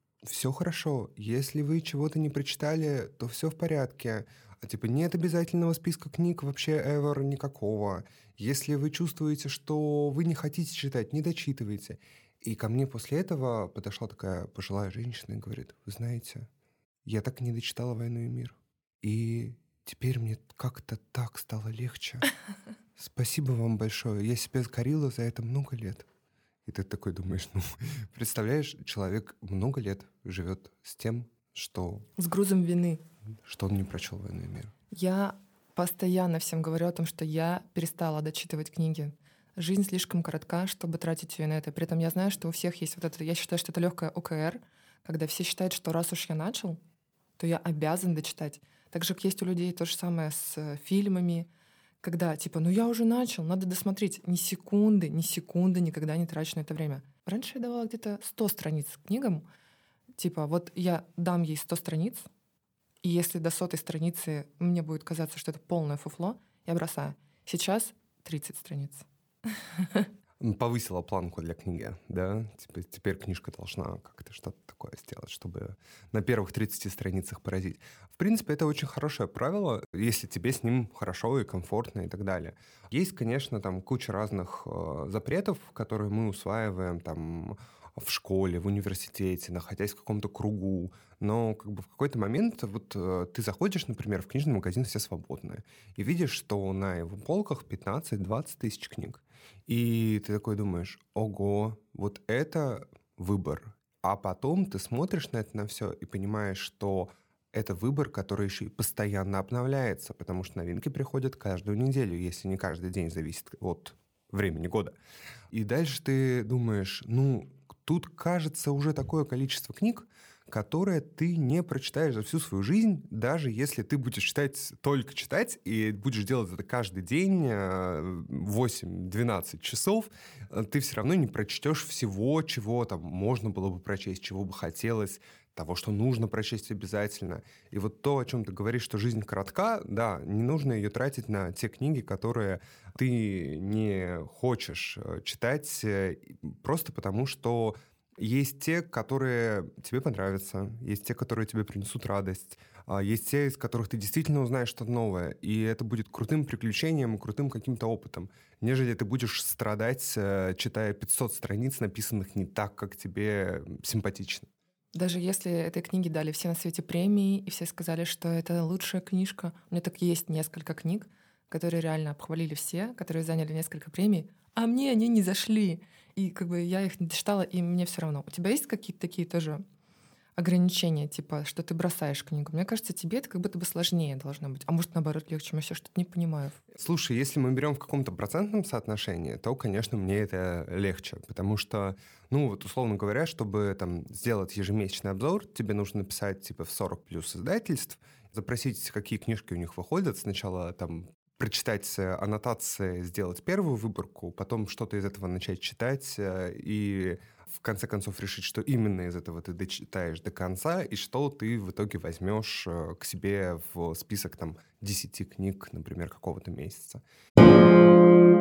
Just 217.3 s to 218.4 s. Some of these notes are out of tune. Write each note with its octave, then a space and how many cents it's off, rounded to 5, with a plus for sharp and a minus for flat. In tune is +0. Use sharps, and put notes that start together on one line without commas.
F3 +0 G#3 +0 D4 +25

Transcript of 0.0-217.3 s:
все хорошо, если вы чего-то не прочитали, то все в порядке. А типа нет обязательного списка книг вообще ever никакого. Если вы чувствуете, что вы не хотите читать, не дочитывайте. И ко мне после этого подошла такая пожилая женщина и говорит, вы знаете, я так и не дочитала «Войну и мир». И теперь мне как-то так стало легче. Спасибо вам большое. Я себя корила за это много лет. И ты такой думаешь, ну, представляешь, человек много лет живет с тем, что... С грузом вины что он не прочел «Войну и мир». Я постоянно всем говорю о том, что я перестала дочитывать книги. Жизнь слишком коротка, чтобы тратить ее на это. При этом я знаю, что у всех есть вот это... Я считаю, что это легкая ОКР, когда все считают, что раз уж я начал, то я обязан дочитать. Так же, как есть у людей то же самое с э, фильмами, когда типа, ну я уже начал, надо досмотреть. Ни секунды, ни секунды никогда не трачу на это время. Раньше я давала где-то 100 страниц книгам. Типа, вот я дам ей 100 страниц, и если до сотой страницы мне будет казаться, что это полное фуфло, я бросаю. Сейчас 30 страниц. Повысила планку для книги, да? Теперь, теперь книжка должна как-то что-то такое сделать, чтобы на первых 30 страницах поразить. В принципе, это очень хорошее правило, если тебе с ним хорошо и комфортно и так далее. Есть, конечно, там куча разных э, запретов, которые мы усваиваем, там, в школе, в университете, находясь в каком-то кругу, но как бы в какой-то момент вот э, ты заходишь, например, в книжный магазин «Все свободные» и видишь, что на его полках 15-20 тысяч книг. И ты такой думаешь, ого, вот это выбор. А потом ты смотришь на это на все и понимаешь, что это выбор, который еще и постоянно обновляется, потому что новинки приходят каждую неделю, если не каждый день зависит от времени года. И дальше ты думаешь, ну, тут кажется уже такое количество книг, которое ты не прочитаешь за всю свою жизнь, даже если ты будешь читать, только читать, и будешь делать это каждый день, 8-12 э, часов, э, ты все равно не прочтешь всего, чего там можно было бы прочесть, чего бы хотелось, того, что нужно прочесть обязательно. И вот то, о чем ты говоришь, что жизнь коротка, да, не нужно ее тратить на те книги, которые ты не хочешь э, читать, просто потому что есть те, которые тебе понравятся, есть те, которые тебе принесут радость, а есть те, из которых ты действительно узнаешь что-то новое, и это будет крутым приключением, крутым каким-то опытом, нежели ты будешь страдать, э, читая 500 страниц, написанных не так, как тебе симпатично. Даже если этой книге дали все на свете премии, и все сказали, что это лучшая книжка, у меня так есть несколько книг, которые реально обхвалили все, которые заняли несколько премий, а мне они не зашли. И как бы я их читала, и мне все равно. У тебя есть какие-то такие тоже ограничения, типа, что ты бросаешь книгу. Мне кажется, тебе это как будто бы сложнее должно быть. А может, наоборот, легче. Я все что-то не понимаю. Слушай, если мы берем в каком-то процентном соотношении, то, конечно, мне это легче. Потому что, ну, вот условно говоря, чтобы там сделать ежемесячный обзор, тебе нужно написать, типа, в 40 плюс издательств, запросить, какие книжки у них выходят, сначала там прочитать аннотации, сделать первую выборку, потом что-то из этого начать читать э, и в конце концов решить, что именно из этого ты дочитаешь до конца и что ты в итоге возьмешь э, к себе в список там 10 книг, например, какого-то месяца.